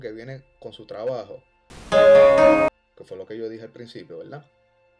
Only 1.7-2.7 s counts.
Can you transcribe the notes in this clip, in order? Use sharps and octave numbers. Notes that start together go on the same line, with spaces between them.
G#3 C#5
C#3
D#4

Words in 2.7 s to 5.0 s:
que fue lo que yo dije al principio, ¿verdad?